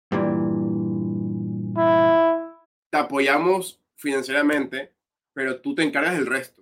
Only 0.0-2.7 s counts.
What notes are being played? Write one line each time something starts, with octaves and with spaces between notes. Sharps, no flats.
G2 A#2 E3
E4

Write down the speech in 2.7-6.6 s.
te apoyamos financieramente, pero tú te encargas del resto.